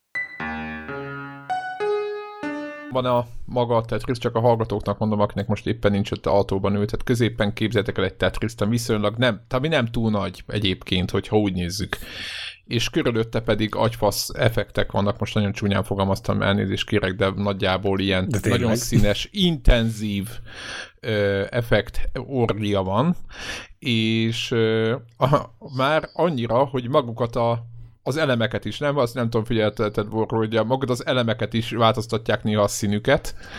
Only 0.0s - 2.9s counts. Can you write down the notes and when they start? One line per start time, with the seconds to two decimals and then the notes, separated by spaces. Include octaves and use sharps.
0.15 B6
0.40 D#2
0.88 C#3
1.50 F#5
1.80 G#4
2.43 D4